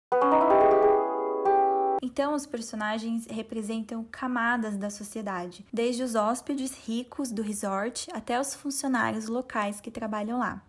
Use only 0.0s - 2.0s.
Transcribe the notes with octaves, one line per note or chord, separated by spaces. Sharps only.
B3
C#4
D#4
E4
G4
G#4
G4
G#4
G4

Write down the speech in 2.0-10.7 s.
Então, os personagens representam camadas da sociedade, desde os hóspedes ricos do resort até os funcionários locais que trabalham lá.